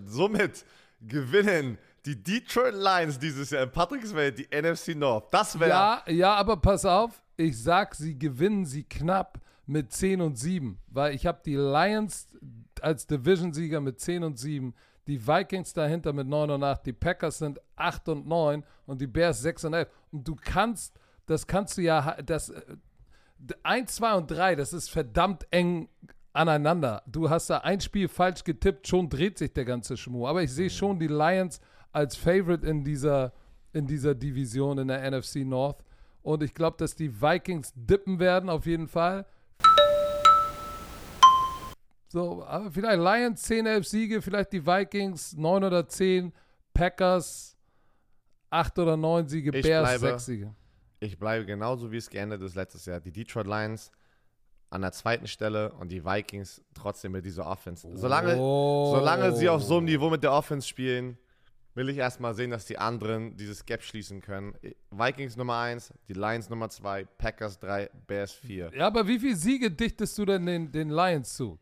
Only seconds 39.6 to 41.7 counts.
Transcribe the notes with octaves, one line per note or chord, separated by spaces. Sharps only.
E6
D5
E6
C6